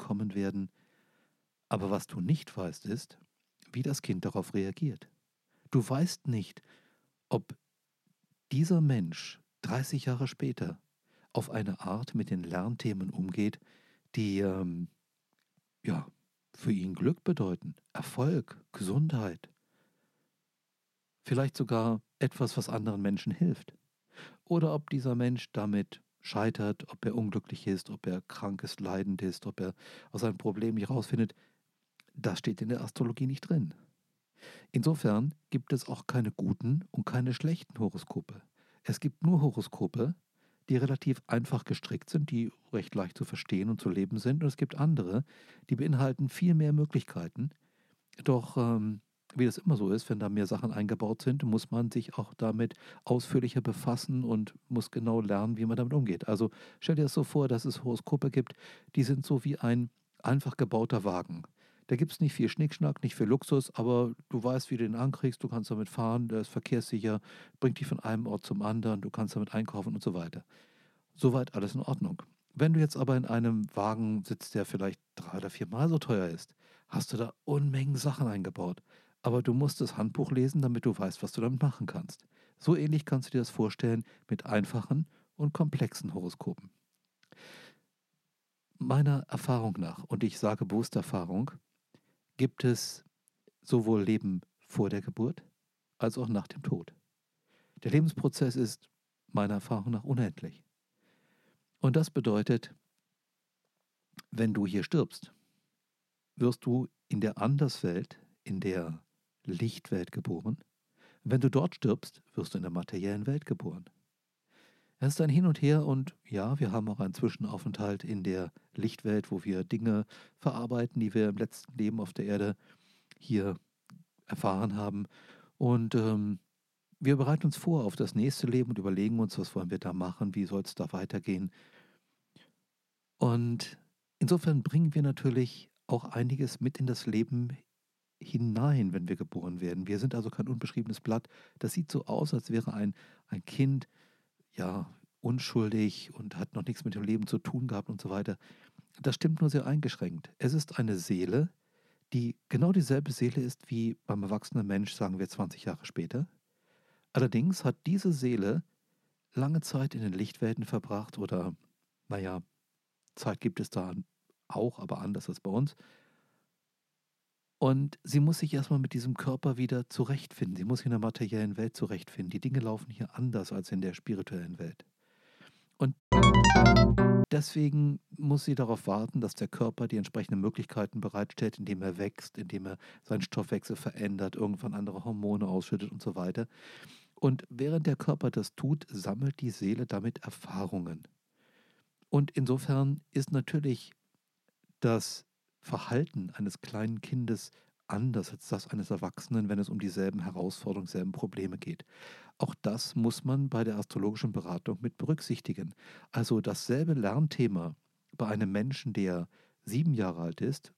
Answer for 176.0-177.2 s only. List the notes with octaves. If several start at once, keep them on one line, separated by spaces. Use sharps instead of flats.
B1 A#2 G3 B5
C#6
B5
A#5
G5
B1 A#2 G3 F#5
F5
E5
B2 G3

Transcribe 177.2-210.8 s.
deswegen muss sie darauf warten, dass der Körper die entsprechenden Möglichkeiten bereitstellt, indem er wächst, indem er seinen Stoffwechsel verändert, irgendwann andere Hormone ausschüttet und so weiter. Und während der Körper das tut, sammelt die Seele damit Erfahrungen. Und insofern ist natürlich das Verhalten eines kleinen Kindes anders als das eines Erwachsenen, wenn es um dieselben Herausforderungen, dieselben Probleme geht. Auch das muss man bei der astrologischen Beratung mit berücksichtigen. Also dasselbe Lernthema bei einem Menschen, der sieben Jahre alt ist,